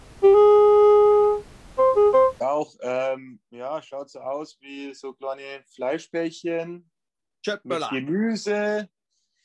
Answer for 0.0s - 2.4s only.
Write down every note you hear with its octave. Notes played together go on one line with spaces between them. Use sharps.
G4
G#4
C5
G#4
C5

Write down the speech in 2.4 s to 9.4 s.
auch. Ähm, ja, schaut so aus wie so kleine Fleischbällchen mit Schöttmüller. Gemüse.